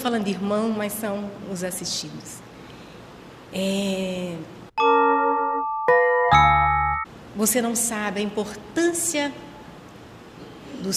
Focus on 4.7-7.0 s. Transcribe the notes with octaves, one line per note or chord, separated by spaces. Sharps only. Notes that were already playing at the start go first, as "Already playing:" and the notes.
C#4 A#4 A5 D6
B4 F5 B5 A#6
D2 G#5 D#6 E6 C#7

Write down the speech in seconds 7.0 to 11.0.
você não sabe a importância dos